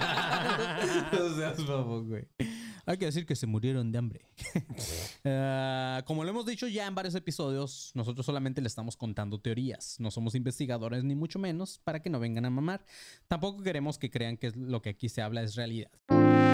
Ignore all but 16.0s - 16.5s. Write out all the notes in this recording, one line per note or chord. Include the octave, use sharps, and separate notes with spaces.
A2 E3 A3 C4 D4 F4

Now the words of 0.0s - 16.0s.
No seas babón, güey. Hay que decir que se murieron de hambre. Ah, como lo hemos dicho ya en varios episodios, nosotros solamente le estamos contando teorías. No somos investigadores ni mucho menos para que no vengan a mamar. Tampoco queremos que crean que lo que aquí se habla es realidad.